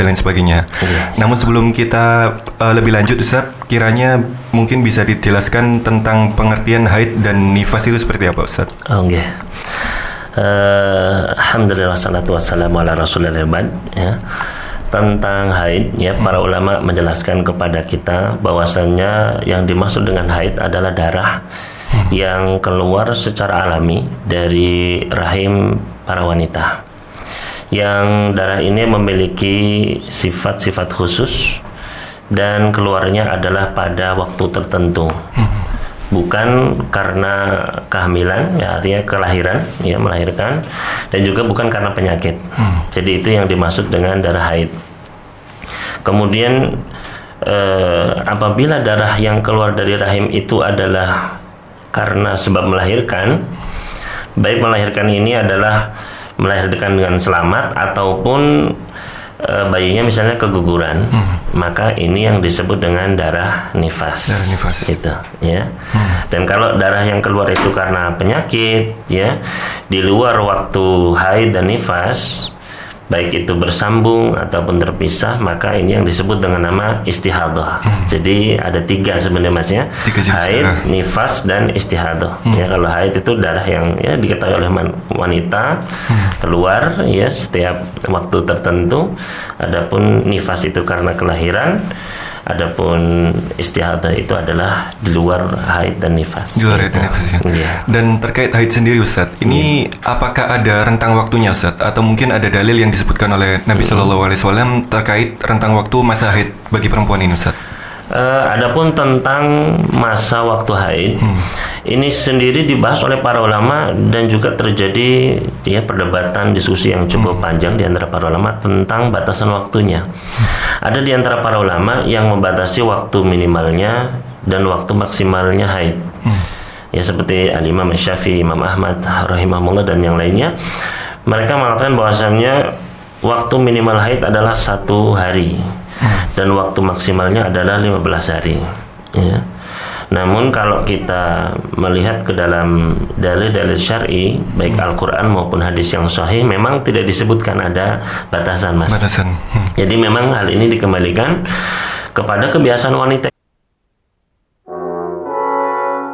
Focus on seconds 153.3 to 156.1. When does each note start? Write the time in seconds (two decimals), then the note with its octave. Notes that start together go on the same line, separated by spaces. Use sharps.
154.67 F2 F#4
155.23 C#3 C#4 F#4 A4 B4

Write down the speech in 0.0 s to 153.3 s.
dan lain sebagainya. Iya. Namun sebelum kita uh, lebih lanjut Ustadz, kiranya mungkin bisa dijelaskan tentang pengertian haid dan nifas itu seperti apa Ustadz? Oh, iya. Eh, Alhamdulillah wassalatu wassalamu ala rasulillah ya. Tentang haid ya para ulama menjelaskan kepada kita bahwasannya yang dimaksud dengan haid adalah darah yang keluar secara alami dari rahim para wanita. Yang darah ini memiliki sifat-sifat khusus dan keluarnya adalah pada waktu tertentu bukan karena kehamilan ya artinya kelahiran ya melahirkan dan juga bukan karena penyakit. Jadi itu yang dimaksud dengan darah haid. Kemudian eh, apabila darah yang keluar dari rahim itu adalah karena sebab melahirkan baik melahirkan ini adalah melahirkan dengan selamat ataupun eh, bayinya misalnya keguguran maka ini yang disebut dengan darah nifas. Darah nifas. gitu ya. Dan kalau darah yang keluar itu karena penyakit ya di luar waktu haid dan nifas baik itu bersambung ataupun terpisah maka ini yang disebut dengan nama istihadah. Jadi ada tiga sebenarnya mas ya. Tiga jenis haid darah. nifas dan istihadah. Ya kalau haid itu darah yang ya diketahui oleh wanita keluar ya setiap waktu tertentu. Adapun nifas itu karena kelahiran adapun istihadah itu adalah di luar haid dan nifas Di luar haid dan nifas, ya. Iya. Dan terkait haid sendiri Ustadz, ini apakah ada rentang waktunya Ustadz? Atau mungkin ada dalil yang disebutkan oleh Nabi Shallallahu Alaihi Wasallam terkait rentang waktu masa haid bagi perempuan ini Ustadz? Eh, adapun tentang masa waktu haid, ini sendiri dibahas oleh para ulama dan juga terjadi ya perdebatan diskusi yang cukup panjang di antara para ulama tentang batasan waktunya. Ada di antara para ulama yang membatasi waktu minimalnya dan waktu maksimalnya haid. Ya seperti Al Imam Syafi'i, Imam Ahmad rahimahullah dan yang lainnya. Mereka mengatakan bahwasannya waktu minimal haid adalah satu hari dan waktu maksimalnya adalah 15 hari ya. Namun kalau kita melihat ke dalam dalil-dalil syar'i baik Al-Qur'an maupun hadis yang sahih memang tidak disebutkan ada batasan Mas. Batasan. Hmm. Jadi memang hal ini dikembalikan kepada kebiasaan wanita